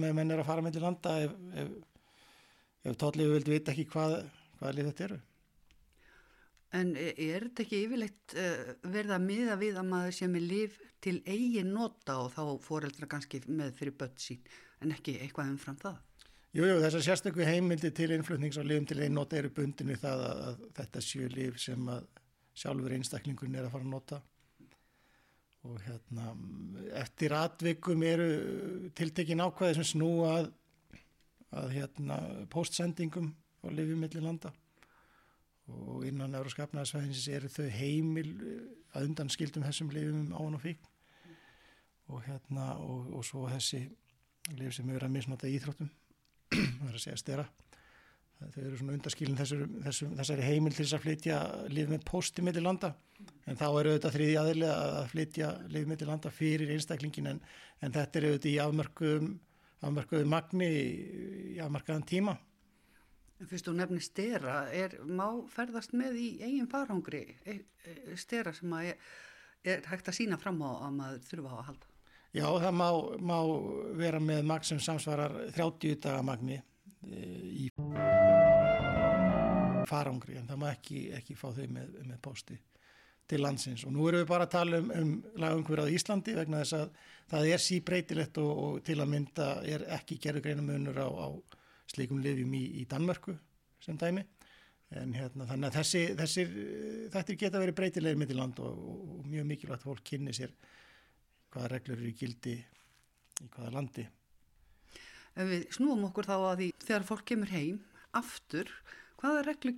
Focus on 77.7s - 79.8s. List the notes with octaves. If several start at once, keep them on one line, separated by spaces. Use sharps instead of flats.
D3
G2 E5
G2
E3
G1
D3 F5
F1
G#1 E5
F#3
A1 D#5
F#3
C3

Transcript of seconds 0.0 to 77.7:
með menn eru að fara með til landa ef, ef, ef tóllið vildi vita ekki hvað, hvað lið þetta eru. En er þetta ekki yfirleitt uh, verða miða við að maður sé með liv til eigin nota og þá foreldra kannski með fyrir börn sín en ekki eitthvað umfram það? Jújú, jú, þessar sérstöku heimildi til innflutnings og lifum til eigin nota eru bundin við það að, að þetta séu liv sem að sjálfur einstaklingun er að fara að nota og hérna eftir atvikum eru tiltekin ákvæði sem snú að, að hérna postsendingum og lifum millir landa. Og innan Euróskapnaðarsvæðinsins eru þau heimil að undan skildum þessum lifum án og fík og hérna og, og svo þessi lif sem eru að misnota íþróttum það er að segja stera þau eru svona undaskilin þessar, þessar, þessari heimil til þess að flytja lif með posti með til landa. En þá eru auðvitað þriði aðilega að flytja lif með til landa fyrir einstaklingin en, en þetta eru auðvitað í afmörkuðum afmörkuðum magni í afmörkuðan tíma. Fyrst og nefni stera, er, má ferðast með í eigin farhangri e, e, stera sem er, er hægt að sína fram á að maður þurfa á að halda? Já, það má, má vera með magn sem samsvarar 30 dagamagni í